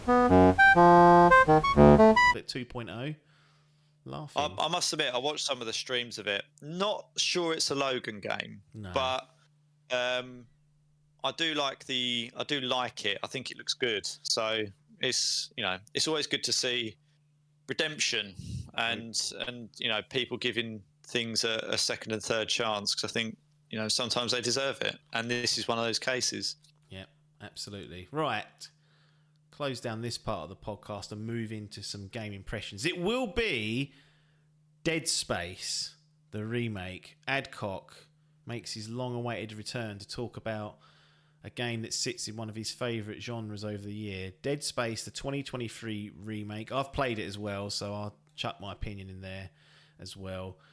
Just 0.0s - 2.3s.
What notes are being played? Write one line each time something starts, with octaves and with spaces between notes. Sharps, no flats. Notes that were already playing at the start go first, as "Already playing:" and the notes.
B3
F#2
G5
F3
C5
D#3
C#6
D2
A3
B5